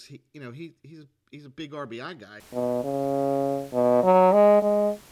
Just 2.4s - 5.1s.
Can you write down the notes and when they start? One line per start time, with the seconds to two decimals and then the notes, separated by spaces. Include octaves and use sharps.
2.53 B2
2.84 C#3
3.73 B2
4.03 F#3
4.33 G#3
4.62 G#3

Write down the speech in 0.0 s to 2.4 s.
he, you know, he he's he's a big RBI guy.